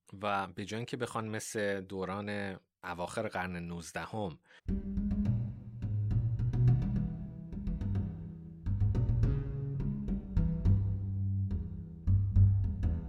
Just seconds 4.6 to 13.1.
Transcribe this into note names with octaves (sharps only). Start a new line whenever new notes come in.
G3
G#3
G#3
A#2
G#2
A#2
A#2
B2
D#3
G3
E3
G3
E3
G2
E2
G2
G#2
A#2
A#2
C#3
G#3
G3
E3
G2
E2
G2
G2
E2
E2